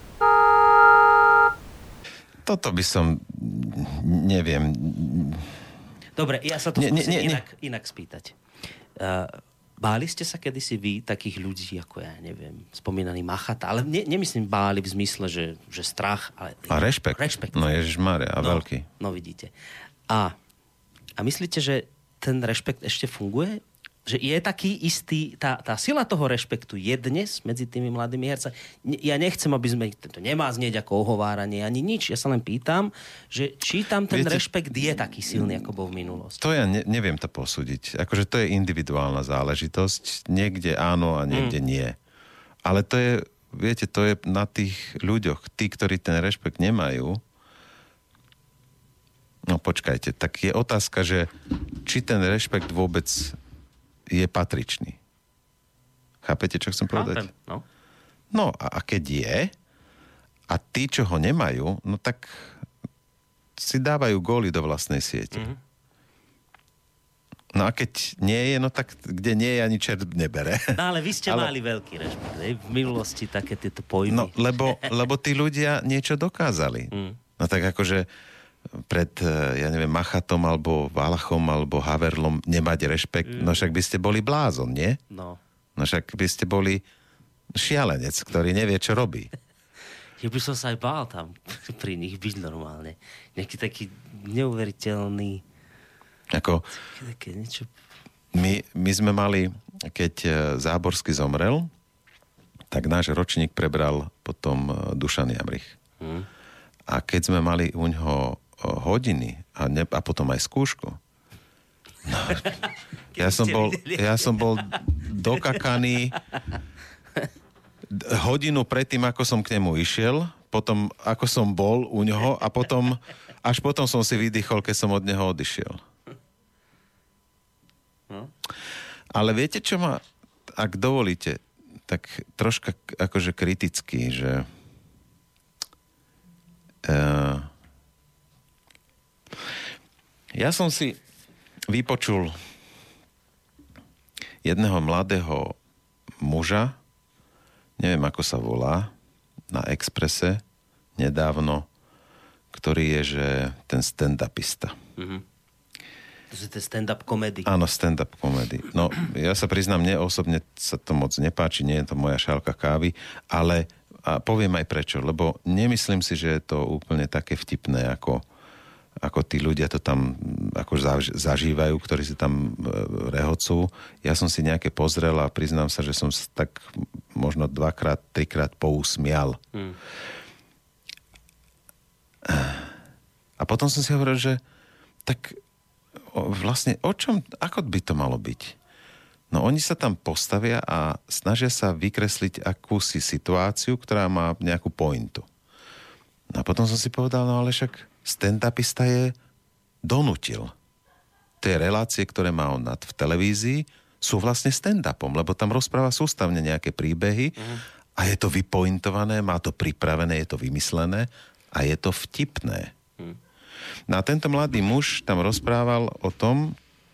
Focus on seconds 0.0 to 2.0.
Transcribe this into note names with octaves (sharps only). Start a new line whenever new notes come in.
G#4 A#4 F6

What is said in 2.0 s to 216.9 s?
Toto by som, neviem, Dobre, ja sa to nie, skúsim nie, nie. inak, inak spýtať. Uh, báli ste sa kedysi vy takých ľudí, ako ja neviem, spomínaný Machata, ale ne, nemyslím báli v zmysle, že, že strach, ale a rešpekt. Rešpekt. No Ježiš a No. veľký. No vidíte. A, a myslíte, že ten rešpekt ešte funguje? Že je taký istý, tá, tá sila toho rešpektu je dnes medzi tými mladými hercami. Ja nechcem, aby sme, to nemá znieť ako ohováranie ani nič, ja sa len pýtam, že či tam ten Viete- rešpekt je taký silný, ako bol v minulosti. To ja ne, neviem to posúdiť. Akože to je individuálna záležitosť. Niekde áno a niekde Mm. nie. Ale to je, viete, to je na tých ľuďoch. Tí, ktorí ten rešpekt nemajú, no počkajte, tak je otázka, že či ten rešpekt vôbec je patričný. Chápete, čo chcem povedať? Chápem, no. No a, a keď je, a tí, čo ho nemajú, no tak si dávajú góly do vlastnej siete. Mhm. No a keď nie je, no tak kde nie je, ani čert nebere. No ale vy ste Ale- mali veľký rešpekt. V minulosti také tieto pojmy. No, lebo, lebo tí ľudia niečo dokázali. Mm. No tak akože pred, eh, ja neviem, Machatom, alebo Valachom, alebo Haverlom nemať rešpekt, Mm. no však by ste boli blázon, nie? No. No však by ste boli šialenec, ktorý nevie, čo robí. Ja by som sa aj bál tam pri nich byť normálne. Nejaký taký neuveriteľný... Ako, Také niečo... my, my sme mali, keď eh, Záborský zomrel, tak náš ročník prebral potom eh, Dušan Jamrich. Hm. A keď sme mali u ňoho hodiny a, ne, a potom aj skúšku, no, ja, som bol, ja som bol dokakaný hodinu predtým, ako som k nemu išiel, potom ako som bol u ňoho a potom, až potom som si vydýchol, keď som od neho odišiel. No. Ale viete, čo ma, ak dovolíte, tak troška akože kriticky, že uh, ja som si vypočul jedného mladého muža, neviem ako sa volá, na Exprese nedávno, ktorý je, že ten stand-upista. Mhm. To sú tie stand-up komedy. Áno, stand-up komedy. No, ja sa priznám, mne osobne sa to moc nepáči, nie je to moja šálka kávy, ale a poviem aj prečo, lebo nemyslím si, že je to úplne také vtipné, ako, ako tí ľudia to tam mm, ako zaž- zažívajú, ktorí si tam e, rehocú. Ja som si nejaké pozrel a priznám sa, že som sa tak možno dvakrát, trikrát pousmial. Hm. A potom som si hovoril, že tak o, vlastne o čom, ako by to malo byť? No oni sa tam postavia a snažia sa vykresliť akúsi situáciu, ktorá má nejakú pointu. No a potom som si povedal, no ale však stand-upista je donutil. Tie relácie, ktoré má on nad- v televízii, sú vlastne stand-upom, lebo tam rozpráva sústavne nejaké príbehy a je to vypointované, má to pripravené, je to vymyslené a je to vtipné. No a tento mladý muž tam rozprával o tom,